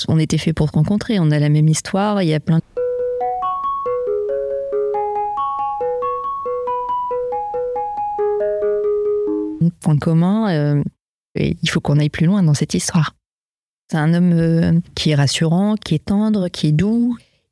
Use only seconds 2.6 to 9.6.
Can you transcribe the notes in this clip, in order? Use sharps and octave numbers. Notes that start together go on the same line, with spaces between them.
B4
B4
F#5
C#6
C#6
B4
G#4
C#5
C#5
G#4
G#5
G#5
C#6
G#5
B4
C#6
C#6
B4
B5
B5
B4
G#5
B4
G#5
G#5
G#4
D#5
G#4
G#4
G#4
D#4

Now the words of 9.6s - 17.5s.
de points communs, il faut qu'on aille plus loin dans cette histoire. C'est un homme qui est rassurant, qui est tendre, qui est doux,